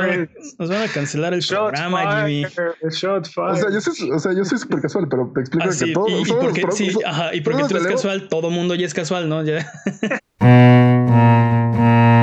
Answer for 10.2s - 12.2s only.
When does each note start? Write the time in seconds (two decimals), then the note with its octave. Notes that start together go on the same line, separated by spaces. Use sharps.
10.42 B2
11.09 A#2
11.76 A#2